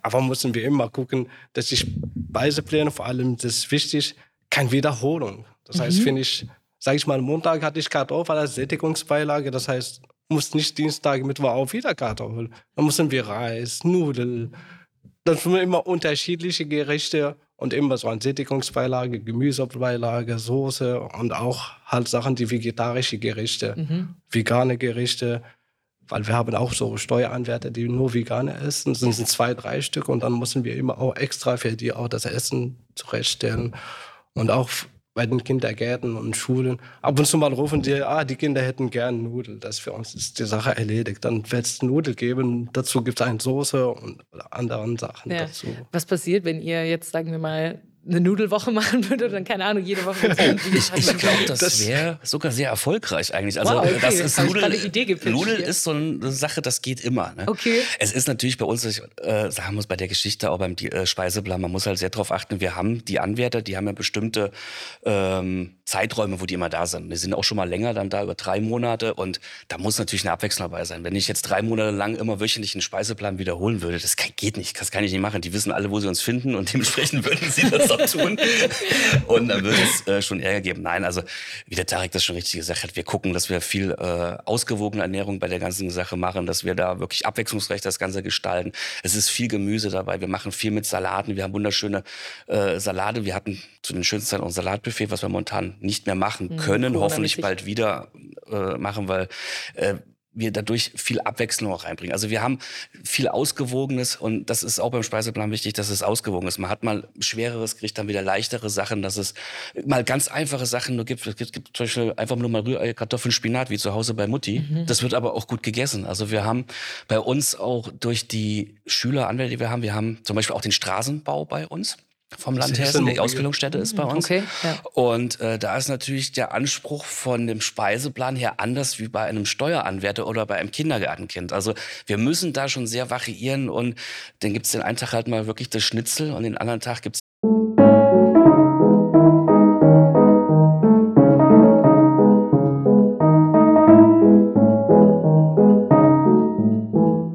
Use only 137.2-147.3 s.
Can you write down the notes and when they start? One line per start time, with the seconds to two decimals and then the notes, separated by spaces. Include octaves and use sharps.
137.43 A3
137.78 A2 C#4
138.12 F#3 A3
138.35 E4
138.45 C#3 D#4
138.80 E3 G#3 B3
139.13 D#3 E4
139.47 G#3 B3 D#4
139.81 D#3 C#4
140.14 G#3 B3 D#4
140.49 D#3
140.83 A3
141.16 C#3 C#4
141.39 D#4
141.50 E3 A3
141.62 C#4
141.84 C#3 D#4
142.18 G#3 B3
142.52 C#3
142.85 G#3 B3
143.20 D#3 D#4
143.54 A3 D#4
143.76 D#4
143.87 A2 E4
144.22 G#3 B3
144.55 A2 C#4
144.89 E3 G#3 B3
145.24 D#3
145.57 G#3 B3
145.91 C#3 D#4
146.25 F#3 A3
146.58 A2
146.93 E3 A3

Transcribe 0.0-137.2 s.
Aber müssen wir immer gucken, dass die Speisepläne vor allem das ist wichtig, keine Wiederholung. Das mhm. heißt, finde ich, sage ich mal, Montag hatte ich Kartoffel als Sättigungsbeilage. Das heißt, muss nicht Dienstag, Mittwoch auch wieder Kartoffel. Dann müssen wir Reis, Nudeln. Dann sind immer unterschiedliche Gerichte und immer so eine Sättigungsbeilage, Gemüsebeilage, Soße und auch halt Sachen, die vegetarische Gerichte, mhm. vegane Gerichte weil wir haben auch so Steueranwärter, die nur Veganer essen, das sind zwei, drei Stück und dann müssen wir immer auch extra für die auch das Essen zurechtstellen und auch bei den Kindergärten und Schulen. Ab und zu mal rufen die, ah, die Kinder hätten gern Nudeln. Das für uns ist die Sache erledigt. Dann wird es Nudeln geben. Dazu gibt es eine Soße und andere Sachen ja. dazu. Was passiert, wenn ihr jetzt, sagen wir mal, eine Nudelwoche machen würde, dann keine Ahnung, jede Woche. ich ich glaube, das wäre sogar sehr erfolgreich eigentlich. Also wow, okay. das ist Nudel, Nudel ist so eine Sache, das geht immer. Ne? Okay. Es ist natürlich bei uns, ich äh, sagen muss bei der Geschichte auch beim äh, Speiseplan, man muss halt sehr darauf achten. Wir haben die Anwärter, die haben ja bestimmte ähm, Zeiträume, wo die immer da sind. Die sind auch schon mal länger dann da über drei Monate und da muss natürlich eine Abwechslung dabei sein. Wenn ich jetzt drei Monate lang immer wöchentlich einen Speiseplan wiederholen würde, das kann, geht nicht, das kann ich nicht machen. Die wissen alle, wo sie uns finden und dementsprechend würden sie das auch tun. Und dann würde es äh, schon Ärger geben. Nein, also wie der Tarek das schon richtig gesagt hat, wir gucken, dass wir viel äh, ausgewogene Ernährung bei der ganzen Sache machen, dass wir da wirklich abwechslungsreich das Ganze gestalten. Es ist viel Gemüse dabei, wir machen viel mit Salaten, wir haben wunderschöne äh, Salate. Wir hatten zu den schönsten Zeiten unser Salatbuffet, was wir momentan nicht mehr machen hm, können, mhm, hoffentlich bald wieder äh, machen, weil äh, wir dadurch viel Abwechslung auch reinbringen. Also wir haben viel Ausgewogenes und das ist auch beim Speiseplan wichtig, dass es ausgewogen ist. Man hat mal schwereres Gericht, dann wieder leichtere Sachen, dass es mal ganz einfache Sachen nur gibt. Es gibt, gibt zum Beispiel einfach nur mal Rührei, Kartoffeln, Spinat, wie zu Hause bei Mutti. Mhm. Das wird aber auch gut gegessen. Also wir haben bei uns auch durch die Schüler, Anwälte, die wir haben, wir haben zum Beispiel auch den Straßenbau bei uns vom Land Hessen. Die Ausbildungsstätte ist bei uns. Okay, ja. Und äh, da ist natürlich der Anspruch von dem Speiseplan her anders wie bei einem Steueranwärter oder bei einem Kindergartenkind. Also wir müssen da schon sehr variieren und dann gibt's den einen Tag halt mal wirklich das Schnitzel und den anderen Tag gibt's